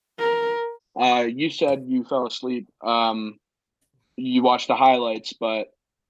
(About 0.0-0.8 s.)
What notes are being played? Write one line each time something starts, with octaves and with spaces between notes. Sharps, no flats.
A#4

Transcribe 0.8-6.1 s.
uh, you said you fell asleep. Um, you watched the highlights, but